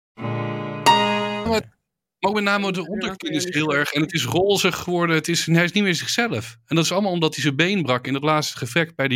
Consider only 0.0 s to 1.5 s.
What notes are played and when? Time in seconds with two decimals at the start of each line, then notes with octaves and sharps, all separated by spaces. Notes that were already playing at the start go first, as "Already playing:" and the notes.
0.17 A#2 D3 G#3
0.86 G#3 G#4 A#5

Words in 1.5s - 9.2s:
Ja, maar, maar met name de onderkin is heel erg. En het is rozig geworden. Het is, hij is niet meer zichzelf. En dat is allemaal omdat hij zijn been brak in het laatste gevecht bij de